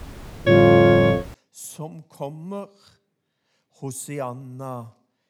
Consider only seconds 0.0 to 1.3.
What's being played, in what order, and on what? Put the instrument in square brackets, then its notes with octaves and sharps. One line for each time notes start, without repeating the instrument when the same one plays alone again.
[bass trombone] F2 [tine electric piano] A2 D3 G3 [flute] F4 [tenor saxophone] C#5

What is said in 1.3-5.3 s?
som kommer. Hosianna